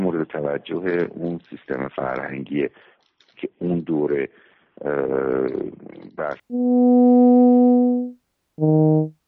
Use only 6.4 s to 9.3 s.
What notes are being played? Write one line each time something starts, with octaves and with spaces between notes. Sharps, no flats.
B3
D#3